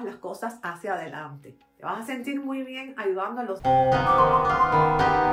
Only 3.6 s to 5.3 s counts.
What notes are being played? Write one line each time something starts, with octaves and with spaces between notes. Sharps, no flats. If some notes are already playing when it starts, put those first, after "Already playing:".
C3 G5
F3 B3 D#4
D6
D#3 C6
C6
B3 F4 D6
C6
D#3 B5
B3 D#4 G4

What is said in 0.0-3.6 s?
las cosas hacia adelante. Te vas a sentir muy bien ayudando a los